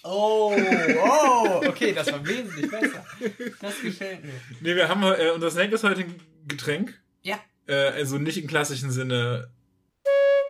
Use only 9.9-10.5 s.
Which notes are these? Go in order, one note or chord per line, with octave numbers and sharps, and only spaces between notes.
C#5